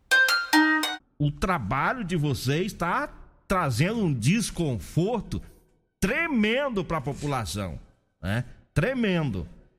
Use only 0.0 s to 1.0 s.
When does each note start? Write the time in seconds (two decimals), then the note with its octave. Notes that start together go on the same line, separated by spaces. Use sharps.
0.11 C5
0.28 F6
0.53 D#4
0.83 F#5